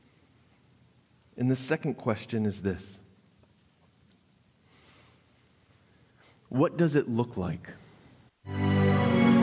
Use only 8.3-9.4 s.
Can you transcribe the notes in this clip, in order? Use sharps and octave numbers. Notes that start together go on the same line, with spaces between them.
G2 D3 G3 B3 B5
B2 F#3 A#3 C#4 C#6